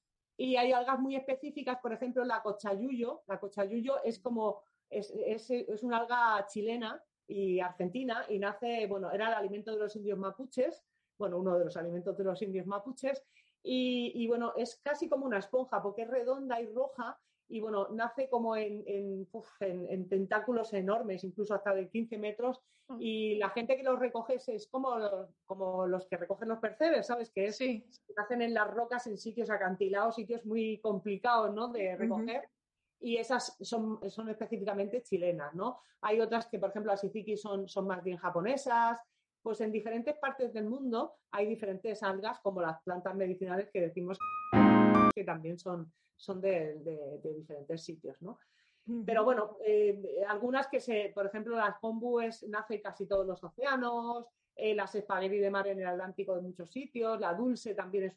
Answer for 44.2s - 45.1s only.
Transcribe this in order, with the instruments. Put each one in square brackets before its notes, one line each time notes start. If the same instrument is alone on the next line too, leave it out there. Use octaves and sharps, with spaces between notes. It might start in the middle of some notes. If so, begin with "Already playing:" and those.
Already playing: [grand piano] D#6
A#2 G#3 C4 D#4
D6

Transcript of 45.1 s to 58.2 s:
que también son, son de, diferentes sitios, ¿no? Pero bueno, eh, algunas que se, por ejemplo, las kombus nacen casi todos los océanos, eh, las espagueti de mar en el Atlántico de muchos sitios, la dulce también es